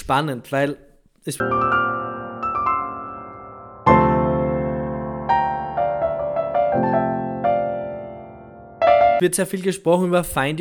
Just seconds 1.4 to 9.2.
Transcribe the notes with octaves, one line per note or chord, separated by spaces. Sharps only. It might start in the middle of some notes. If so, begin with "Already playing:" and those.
Already playing: A#2 G3 C4 E6 F6 G6
D6
E6
D6 F6
E6
D6
C6 E6
D2 C3 F3 A3 C4 A5 C6
G5 A#5
D5 F5
E5
D5
E5
D5 F5
C3 F3 A3 C4 G5
A5
E5 G5
D5 F5
E5
D5 F5
F5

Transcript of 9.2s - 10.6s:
wird sehr viel gesprochen über Find